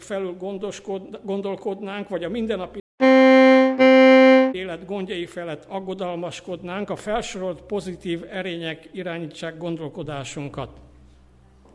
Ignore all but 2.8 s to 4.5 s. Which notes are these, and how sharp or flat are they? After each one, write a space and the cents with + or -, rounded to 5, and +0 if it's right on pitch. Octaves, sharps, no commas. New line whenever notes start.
C4 +5
C4 +0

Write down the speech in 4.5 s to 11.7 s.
élet gondjai felett aggodalmaskodnánk, a felsorolt pozitív erények irányítsák gondolkodásunkat.